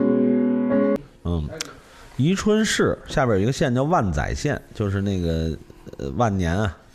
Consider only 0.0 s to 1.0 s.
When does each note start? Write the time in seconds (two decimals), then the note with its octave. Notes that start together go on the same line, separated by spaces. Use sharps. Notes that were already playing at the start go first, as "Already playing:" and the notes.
Already playing: B2 G#3 C#4
0.70 G#3 C#4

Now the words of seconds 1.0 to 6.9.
嗯，宜春市下边有一个县叫万载县，就是那个呃万年啊，